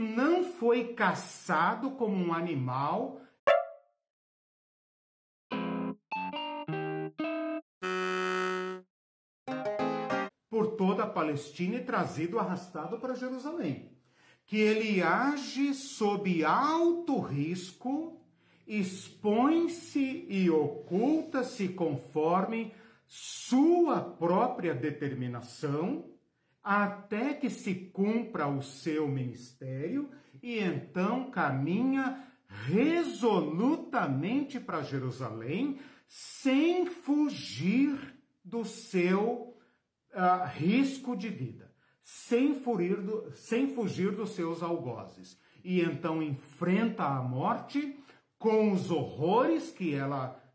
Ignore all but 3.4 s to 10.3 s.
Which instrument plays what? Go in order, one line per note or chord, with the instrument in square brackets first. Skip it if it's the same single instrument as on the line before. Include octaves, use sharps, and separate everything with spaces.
[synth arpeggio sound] C#5 D5 E5 F5
[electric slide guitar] F2 G#2 G#3 C4 B4
F#2 A5
D4 A#5
D#3 G4
D#4 E5
[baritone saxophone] F#3
[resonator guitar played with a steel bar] D#3 C4
G#3
[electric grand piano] E3 A3 G#4 [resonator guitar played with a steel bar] C4
[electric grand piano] G3 C5 D#5 [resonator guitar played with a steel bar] A#3 C#4 G4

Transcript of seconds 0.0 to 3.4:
não foi caçado como um animal